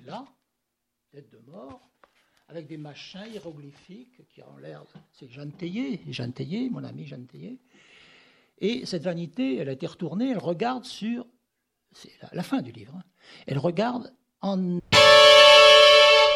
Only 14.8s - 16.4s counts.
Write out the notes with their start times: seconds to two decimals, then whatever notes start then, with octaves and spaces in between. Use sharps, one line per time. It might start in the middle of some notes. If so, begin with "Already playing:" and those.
14.93 A4 C#5 D5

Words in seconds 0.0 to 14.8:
là, tête de mort, avec des machins hiéroglyphiques qui ont l'air. C'est Jeanne Théier, Jeanne Théier, mon ami Jeanne Théier. Et cette vanité, elle a été retournée, elle regarde sur. C'est la, fin du livre. Hein. Elle regarde en